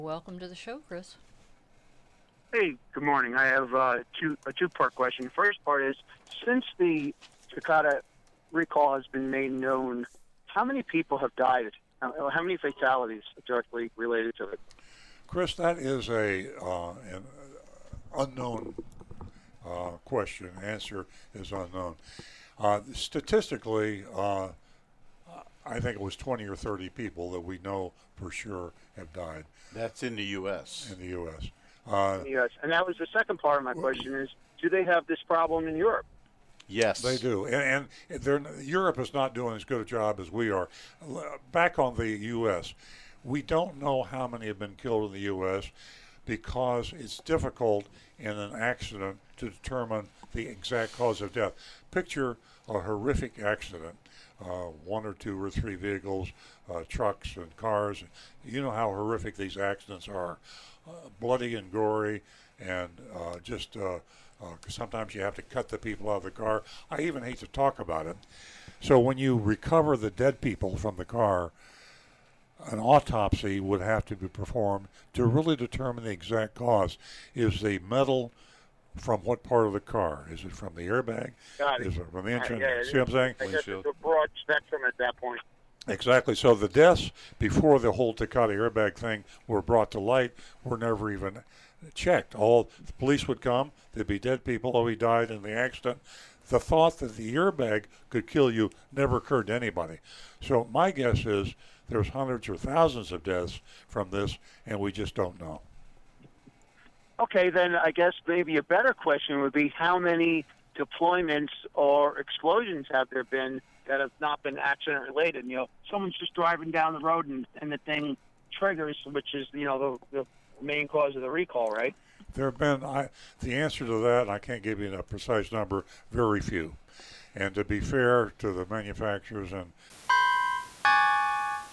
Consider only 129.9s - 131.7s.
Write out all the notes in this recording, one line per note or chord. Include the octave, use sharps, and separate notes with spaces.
B5 C6 G6
G#5 C#6 D6 F#6 G#6 A6